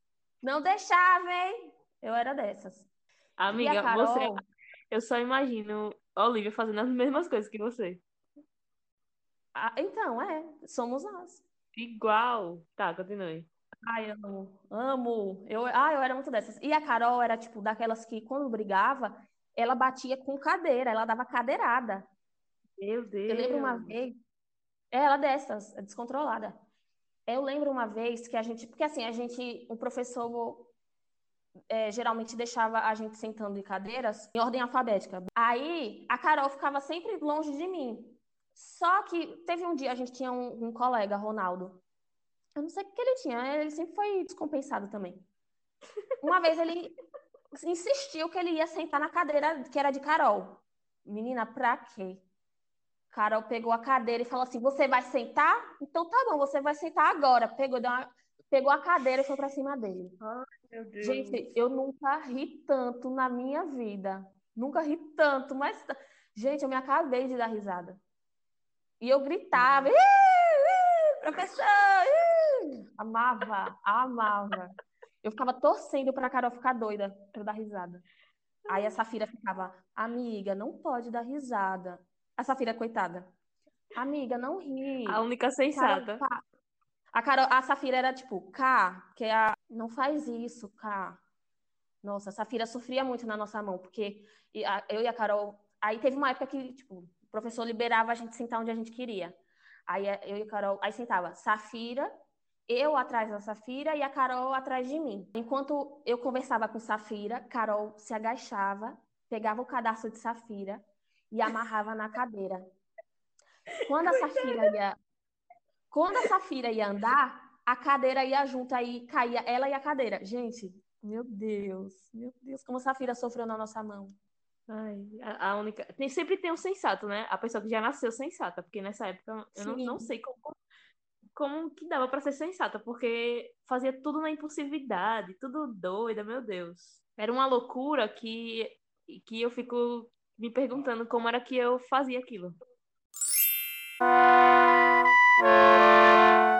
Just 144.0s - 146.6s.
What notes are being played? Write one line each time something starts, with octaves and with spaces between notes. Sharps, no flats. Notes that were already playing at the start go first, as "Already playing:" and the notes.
Already playing: B3 F4 F#5
B5
B5
A3 F4 C#5
D5
F#5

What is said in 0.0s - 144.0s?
Não deixava, hein? Eu era dessas. A Amiga, você, Carol, eu só imagino Olivia fazendo as mesmas coisas que você. ah, então, é, somos nós. Igual. Tá, continue. Ai, amo, amo. Eu, ah, eu era muito dessas. E a Carol era, tipo, daquelas que, quando brigava, ela batia com cadeira, ela dava cadeirada. Meu Eu lembro uma Deus. vez, é, ela dessas, descontrolada. Eu lembro uma vez que a gente, porque assim, a gente, o professor é, geralmente deixava a gente sentando em cadeiras em ordem alfabética. Aí a Carol ficava sempre longe de mim. Só que teve um dia, a gente tinha um, um colega, Ronaldo. Eu não sei o que ele tinha, ele sempre foi descompensado também. Uma vez ele insistiu que ele ia sentar na cadeira que era de Carol. Menina, pra quê? Carol pegou a cadeira e falou assim: Você vai sentar? Então tá bom, você vai sentar agora. Pegou, uma- pegou a cadeira e foi pra cima dele. Ai, meu Gente, eu nunca ri tanto na minha vida. Nunca ri tanto, mas. Gente, eu me acabei de dar risada. E eu gritava: "Ih, ih, professor! ih!" Amava, amava. Eu ficava torcendo pra Carol ficar doida pra eu dar risada. Aí a Safira ficava: Amiga, não pode dar risada. A Safira, coitada. Amiga, não A ri. única Carol, sensata. a Carol, a Safira era tipo, Cá, que é a. Não faz isso, Cá. Nossa, a Safira sofria muito na nossa mão, porque a- eu e a Carol. Aí teve uma época que, tipo, o professor liberava a gente sentar onde a gente queria. Aí eu e a Carol. Aí sentava Safira, eu atrás da Safira e a Carol atrás de mim. Enquanto eu conversava com Safira, Carol se agachava, pegava o cadarço de Safira e amarrava na cadeira. Quando a Safira ia, quando a Safira ia andar, a cadeira ia junto, aí caía ela e a cadeira. Gente, meu Deus, meu Deus, como a Safira sofreu na nossa mão. Ai, a, a única. Tem, sempre tem um sensato, né? A pessoa que já nasceu sensata, porque nessa época eu não, não sei como, como que dava pra ser sensata, porque fazia tudo na impulsividade, tudo doida, meu Deus. Era uma loucura que, que eu fico me perguntando como era que eu fazia aquilo.